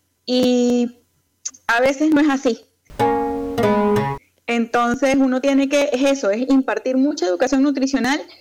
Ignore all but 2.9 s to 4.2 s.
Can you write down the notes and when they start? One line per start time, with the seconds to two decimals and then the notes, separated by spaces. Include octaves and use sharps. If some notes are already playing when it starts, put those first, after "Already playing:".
2.99 A#3 C#4
3.58 A#3
3.63 G#3 B3
3.96 C#3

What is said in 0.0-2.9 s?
Y a veces no es así.